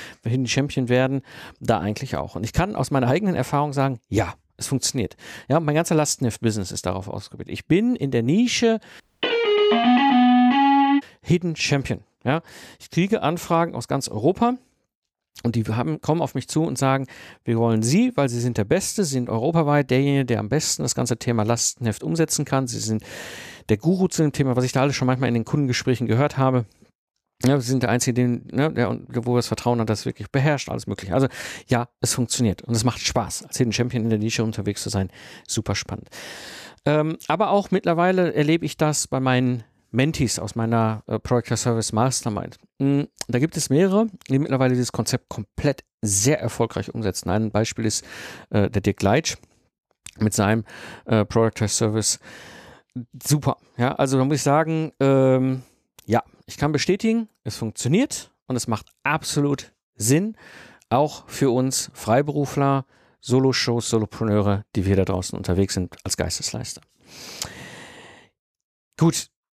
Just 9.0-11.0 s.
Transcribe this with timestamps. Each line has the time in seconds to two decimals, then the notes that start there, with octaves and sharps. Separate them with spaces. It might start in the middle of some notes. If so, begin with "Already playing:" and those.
9.24 B4
9.31 A#4
9.45 G#4
9.58 G#4
9.71 A#3
9.85 B3
9.98 C#4
10.11 B3
10.51 C#4